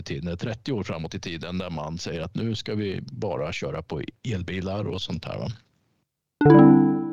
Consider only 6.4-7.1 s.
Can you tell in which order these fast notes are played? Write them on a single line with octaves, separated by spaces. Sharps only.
D4 D3 E4 G3 C4